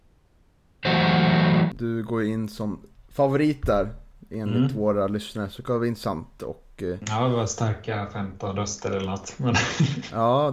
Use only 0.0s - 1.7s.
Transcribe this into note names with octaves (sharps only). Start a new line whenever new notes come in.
E3 F#3 A3 F#4 G4 C5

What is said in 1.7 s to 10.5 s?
Du går in som favorit där enligt Mm. våra lyssnare. Så det kan vara intressant. Och, eh, Ja, det var starka 15 röster eller något. Men ja,